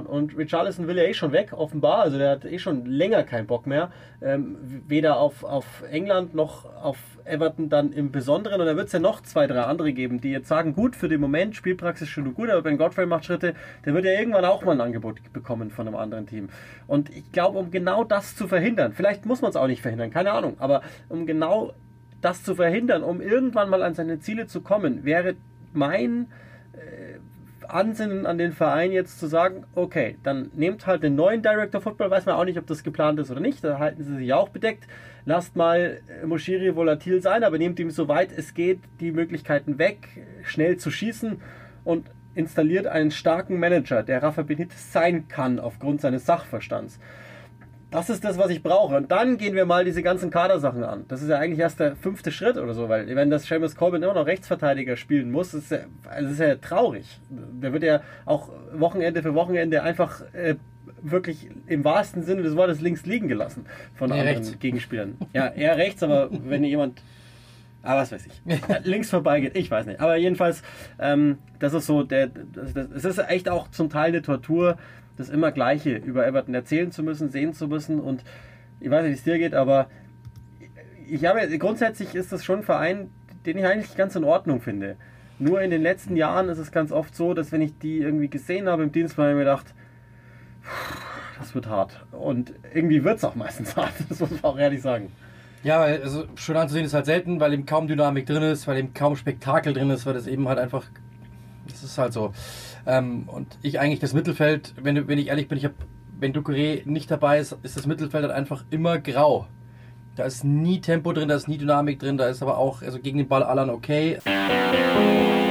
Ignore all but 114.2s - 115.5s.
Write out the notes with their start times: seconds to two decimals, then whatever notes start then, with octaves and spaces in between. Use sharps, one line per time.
114.27 G2 D4
114.49 F#2 B3
114.72 F2 C4
114.95 G#3
115.17 B3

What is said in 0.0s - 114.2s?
Und Richarlison will ja eh schon weg, offenbar. Also der hat eh schon länger keinen Bock mehr. Ähm, weder auf, auf England noch auf Everton dann im Besonderen. Und da wird es ja noch zwei, drei andere geben, die jetzt sagen, gut, für den Moment, Spielpraxis schon gut, aber Ben Godfrey macht Schritte, der wird ja irgendwann auch mal ein Angebot bekommen von einem anderen Team. Und ich glaube, um genau das zu verhindern, vielleicht muss man es auch nicht verhindern, keine Ahnung, aber um genau das zu verhindern, um irgendwann mal an seine Ziele zu kommen, wäre mein äh, Ansinnen an den Verein jetzt zu sagen, okay, dann nehmt halt den neuen Director Football, weiß man auch nicht, ob das geplant ist oder nicht, da halten sie sich auch bedeckt. Lasst mal äh, Moshiri volatil sein, aber nehmt ihm soweit es geht die Möglichkeiten weg, schnell zu schießen und installiert einen starken Manager, der Rafa Benitez sein kann aufgrund seines Sachverstands. Das ist das, was ich brauche. Und dann gehen wir mal diese ganzen Kadersachen an. Das ist ja eigentlich erst der fünfte Schritt oder so, weil wenn das Seamus Corbin immer noch Rechtsverteidiger spielen muss, ist ja, also ist ja traurig. Der wird ja auch Wochenende für Wochenende einfach äh, wirklich im wahrsten Sinne des Wortes links liegen gelassen von nee, anderen rechts. Gegenspielern. Ja, eher rechts, aber wenn jemand Ah, was weiß ich. Links vorbeigeht, ich weiß nicht. Aber jedenfalls, ähm, das ist so, der, das, das, es ist echt auch zum Teil eine Tortur, das immer Gleiche über Everton erzählen zu müssen, sehen zu müssen. Und ich weiß nicht, wie es dir geht, aber ich habe grundsätzlich ist das schon ein Verein, den ich eigentlich ganz in Ordnung finde. Nur in den letzten Jahren ist es ganz oft so, dass wenn ich die irgendwie gesehen habe im Dienst, habe ich mir gedacht, das wird hart. Und irgendwie wird es auch meistens hart, das muss man auch ehrlich sagen. Ja, weil also schön anzusehen ist halt selten, weil eben kaum Dynamik drin ist, weil eben kaum Spektakel drin ist, weil das eben halt einfach, das ist halt so. Ähm, und ich eigentlich das Mittelfeld, wenn, wenn ich ehrlich bin, ich habe, wenn Ducouré nicht dabei ist, ist das Mittelfeld halt einfach immer grau. Da ist nie Tempo drin, da ist nie Dynamik drin, da ist aber auch, also gegen den Ball Alan okay.